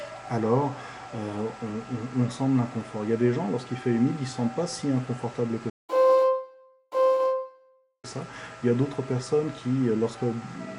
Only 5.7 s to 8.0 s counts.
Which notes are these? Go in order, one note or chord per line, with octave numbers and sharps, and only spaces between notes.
C5
C5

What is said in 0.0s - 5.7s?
alors euh, on, on, sent l'inconfort. Il y a des gens, lorsqu'il fait humide, ils ne sentent pas si inconfortable que